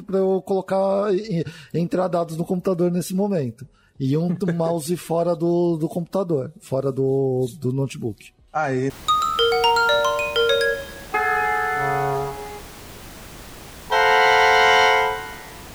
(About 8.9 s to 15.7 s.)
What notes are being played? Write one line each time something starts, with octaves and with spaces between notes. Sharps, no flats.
D#6
E6
A#4
F#5
A#5
F6
D5
C6
D#7
A#4
C#5
G#6
G#4 A4 F#5
C#3
A4 C5 F5 F#5 A#5 B5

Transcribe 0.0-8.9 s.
para eu colocar e, entrar dados no computador nesse momento. E um mouse fora do, do computador, fora do, do notebook. Ah, e